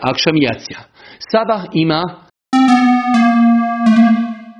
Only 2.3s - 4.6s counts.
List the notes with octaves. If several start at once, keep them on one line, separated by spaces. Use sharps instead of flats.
C4
B3
A#3
A3
A#3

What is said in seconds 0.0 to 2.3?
akšam i jacija. Sabah ima